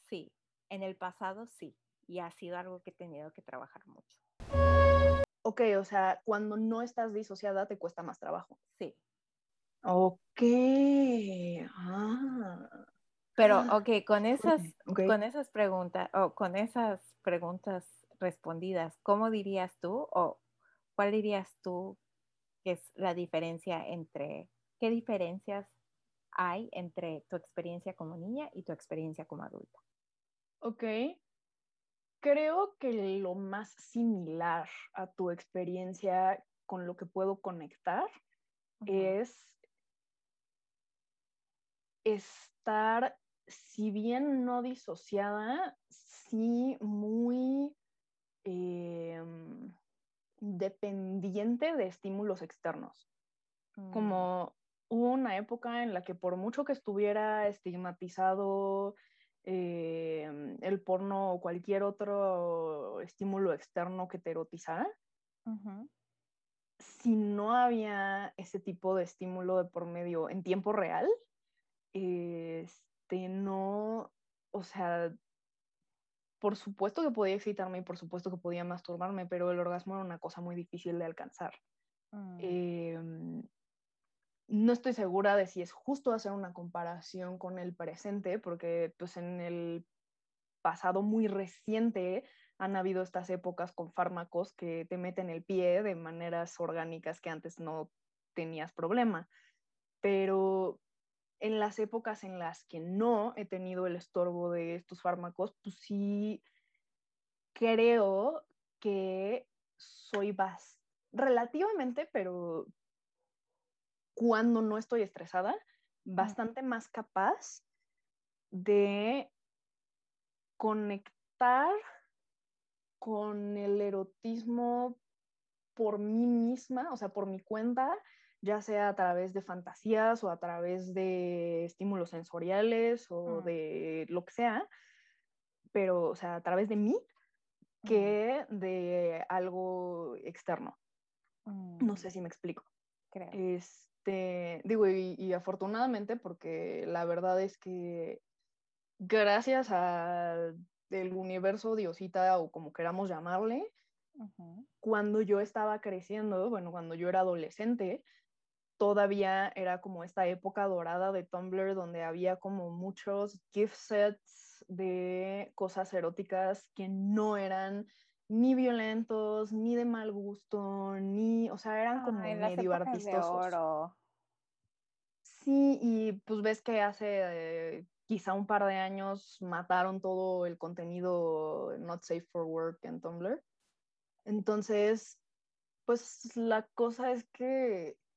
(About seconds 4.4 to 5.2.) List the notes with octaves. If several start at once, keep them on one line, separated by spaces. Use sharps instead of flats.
E2 C#5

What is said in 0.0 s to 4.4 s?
Sí, en el pasado sí, y ha sido algo que he tenido que trabajar mucho.